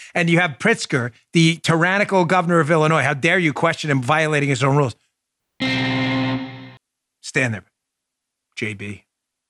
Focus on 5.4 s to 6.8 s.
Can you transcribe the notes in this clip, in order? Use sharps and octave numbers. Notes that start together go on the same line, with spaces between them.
B1 C4